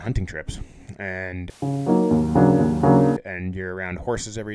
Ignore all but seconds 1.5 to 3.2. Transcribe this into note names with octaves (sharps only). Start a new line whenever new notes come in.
C#3
F#3 A#3 D#4
D#2
C#3 F#3 A#3 D4
D#2
C#3 F#3 A#3 D4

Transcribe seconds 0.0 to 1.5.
hunting trips, and